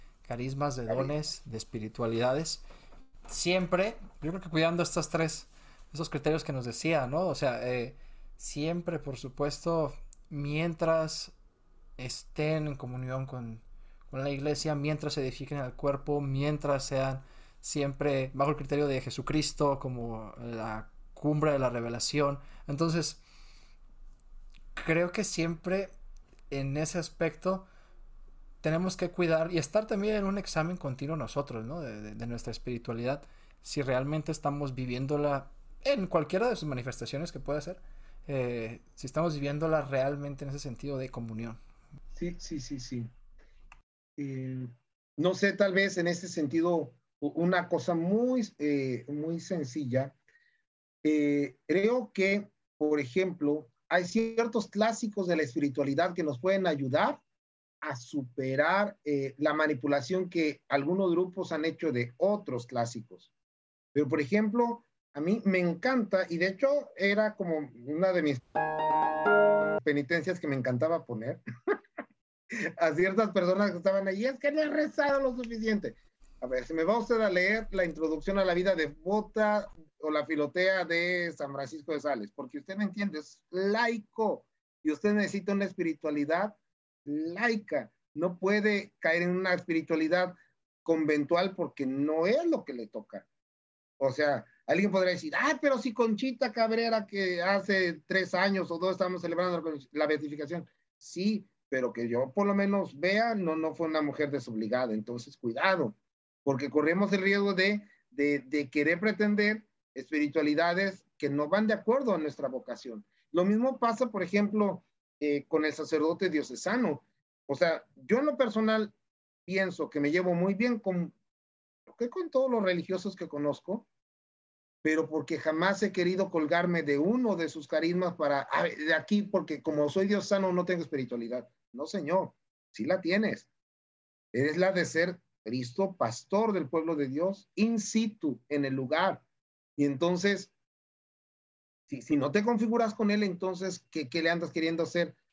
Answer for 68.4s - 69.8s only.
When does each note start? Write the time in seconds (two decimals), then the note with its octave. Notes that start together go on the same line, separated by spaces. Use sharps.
68.55 D#3 G#5
68.79 A#5
68.90 D#3
69.02 G#5
69.25 G#3 F5
69.61 D#3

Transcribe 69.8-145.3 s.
penitencias que me encantaba poner a ciertas personas que estaban ahí, es que no he rezado lo suficiente. A ver, si me va usted a leer la introducción a la vida de Bota o la filotea de San Francisco de Sales, porque usted me entiende, es laico y usted necesita una espiritualidad laica no puede caer en una espiritualidad conventual porque no es lo que le toca. O sea, alguien podría decir, ah, pero si Conchita Cabrera, que hace tres años o dos estamos celebrando la beatificación, sí, pero que yo por lo menos vea, no, no fue una mujer desobligada. Entonces, cuidado, porque corremos el riesgo de, de, querer pretender espiritualidades que no van de acuerdo a nuestra vocación. Lo mismo pasa, por ejemplo, eh, con el sacerdote diocesano. O sea, yo en lo personal pienso que me llevo muy bien con, con todos los religiosos que conozco, pero porque jamás he querido colgarme de uno de sus carismas para, de aquí, porque como soy Dios sano no tengo espiritualidad. No, Señor, sí la tienes. Es la de ser Cristo, pastor del pueblo de Dios, in situ, en el lugar. Y entonces, si, si no te configuras con Él, entonces, ¿qué, qué le andas queriendo hacer?